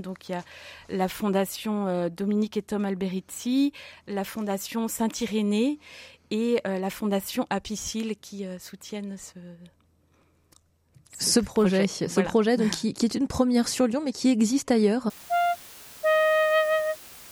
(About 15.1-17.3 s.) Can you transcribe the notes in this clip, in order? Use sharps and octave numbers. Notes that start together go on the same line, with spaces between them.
F5
D#5